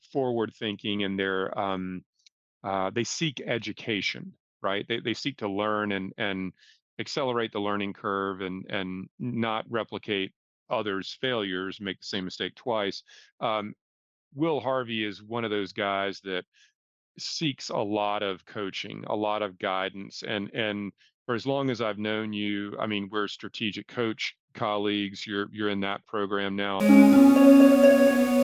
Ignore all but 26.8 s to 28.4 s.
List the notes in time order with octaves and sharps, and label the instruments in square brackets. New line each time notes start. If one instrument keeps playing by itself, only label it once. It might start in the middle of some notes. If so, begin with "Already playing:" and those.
Already playing: [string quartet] G#3 [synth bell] C#5
[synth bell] C#4
[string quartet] B3 [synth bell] C#4
[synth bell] C#5
C#5
C#5
C#5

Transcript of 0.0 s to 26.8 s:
forward thinking and they're um, uh, they seek education, right? They they seek to learn and and accelerate the learning curve and and not replicate others' failures, make the same mistake twice. Um, Will Harvey is one of those guys that seeks a lot of coaching, a lot of guidance, and and for as long as I've known you, I mean, we're a strategic coach colleagues. You're you're in that program now.